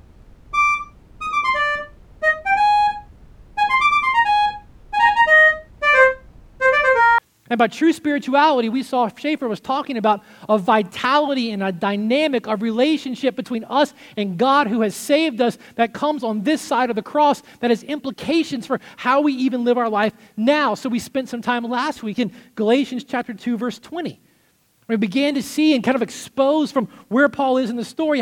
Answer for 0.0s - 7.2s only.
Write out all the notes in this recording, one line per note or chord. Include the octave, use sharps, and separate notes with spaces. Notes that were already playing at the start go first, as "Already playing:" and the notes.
D6
D#6
D6
C6
D5
D#5
G5
G#5
G#5
C6
D6
D6
C6
A#5
G#5
G#5
A#5
G#5
A#5
D#5
D5
C5
C5
D5
C5
A#4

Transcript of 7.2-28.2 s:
And by true spirituality, we saw Schaeffer was talking about a vitality and a dynamic of relationship between us and God who has saved us that comes on this side of the cross that has implications for how we even live our life now. So we spent some time last week in Galatians chapter 2 verse 20. We began to see and kind of expose from where Paul is in the story